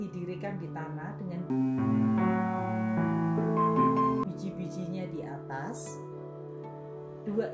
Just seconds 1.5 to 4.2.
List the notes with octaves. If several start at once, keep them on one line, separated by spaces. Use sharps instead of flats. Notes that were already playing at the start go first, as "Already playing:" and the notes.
Already playing: C3
A2
F#3
A2
E3
A3
C6
C3 C6
C6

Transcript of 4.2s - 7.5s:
biji-bijinya di atas. Dua